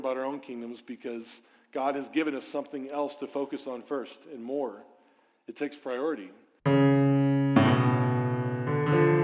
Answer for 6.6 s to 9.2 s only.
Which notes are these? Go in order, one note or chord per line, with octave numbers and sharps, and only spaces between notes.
C#3
A2
B2
D3
D3
F3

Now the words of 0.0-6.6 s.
about our own kingdoms because God has given us something else to focus on first and more. It takes priority,